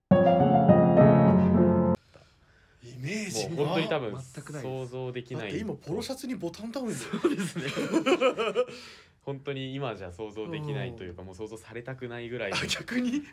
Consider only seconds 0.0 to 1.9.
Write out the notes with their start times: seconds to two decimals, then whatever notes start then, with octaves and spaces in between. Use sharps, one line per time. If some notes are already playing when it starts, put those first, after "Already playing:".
0.11 F2 C#5
0.26 F5
0.40 C#3 A3 F#5
0.54 F5
0.69 F2 D#5
0.97 C#3 A3 D#5
1.26 F#2
1.54 F3 A3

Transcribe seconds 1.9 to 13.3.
た。イメージもう本当に多分全くないです。想像できないだって今ポロシャツにボタンダウンで。そうですね本当に今じゃ想像できないというかもう想像されたくないぐらい逆に？